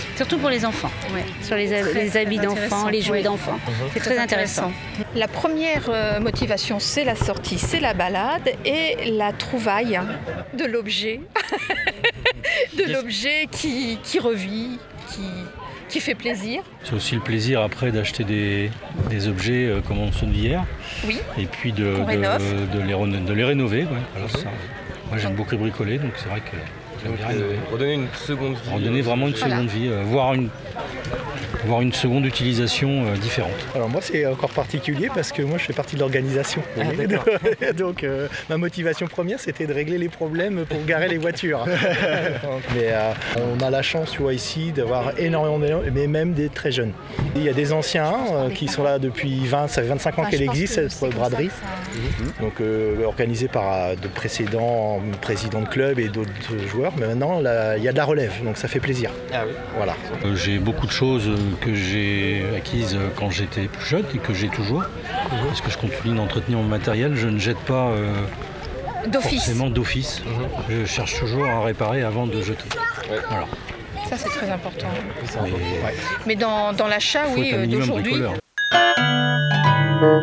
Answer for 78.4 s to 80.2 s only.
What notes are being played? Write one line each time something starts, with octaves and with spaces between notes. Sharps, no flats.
G#6
A3 D4 F4 F#6 F#7
D3 B3 E5 F5
G3 G#5 A5
A2 C#3 D#4 B4
D#3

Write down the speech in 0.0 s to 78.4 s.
Surtout pour les enfants, sur les, habits d'enfants, les jouets d'enfants. Mhm. C'est très, intéressant. La première euh, motivation, c'est la sortie, c'est la balade et la trouvaille de l'objet, de l'objet qui, revit, qui, qui fait plaisir. C'est aussi le plaisir après d'acheter des, objets euh, comme on se dit hier. Oui. Et puis de, de, les, de les rénover. Moi j'aime beaucoup bricoler, donc c'est vrai que euh, redonner une seconde vie. Redonner vraiment une seconde vie, euh, voire une avoir une seconde utilisation euh, différente. Alors moi c'est encore particulier parce que moi je fais partie de l'organisation. Ah, Donc euh, ma motivation première c'était de régler les problèmes pour garer les voitures. mais euh, on a la chance tu vois ici d'avoir énormément d'éléments, mais même des très jeunes. Il y a des anciens qui sont là depuis 20, ça fait 25 ans qu'elle existe cette braderie. Donc organisée par de précédents présidents de club et d'autres joueurs. Mais maintenant il y a de la relève, donc ça fait plaisir. Ah oui. Voilà. J'ai beaucoup de choses que j'ai acquises quand j'étais plus jeune et que j'ai toujours. Parce que je continue d'entretenir mon matériel, je ne jette pas euh, d'office. forcément d'office. Je cherche toujours à réparer avant de jeter. Voilà. Ça, c'est très important. Mais dans, dans l'achat, oui, euh, d'aujourd'hui.